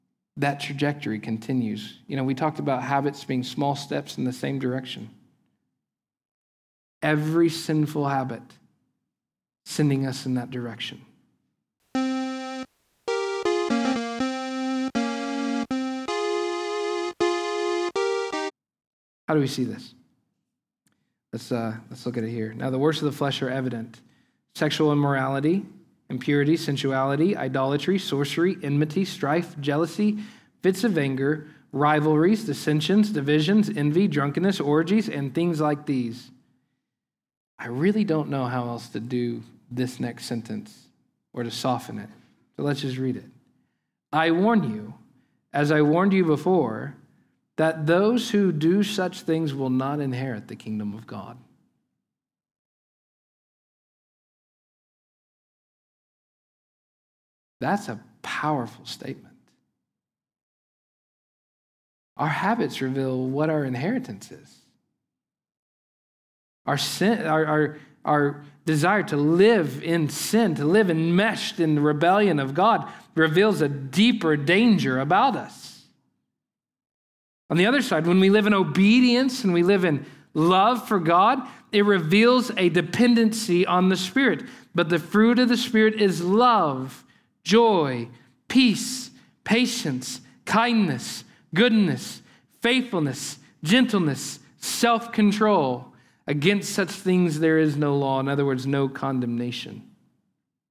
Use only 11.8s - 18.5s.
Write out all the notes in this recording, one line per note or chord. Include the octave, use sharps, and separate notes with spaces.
C4
G4 A#4
F4 G#4
A#3 C#4
C4
A#3
C4
A#3 C#4
C4
F4 G#4
F4 G#4
G4 A#4
D#4 G4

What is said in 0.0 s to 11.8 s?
that trajectory continues. You know, we talked about habits being small steps in the same direction. Every sinful habit sending us in that direction.